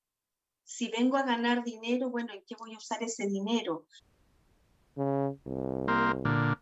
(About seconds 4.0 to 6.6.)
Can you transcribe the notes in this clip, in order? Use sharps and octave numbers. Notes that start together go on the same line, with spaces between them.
C#3
C2
A#3 C4
A#2 D3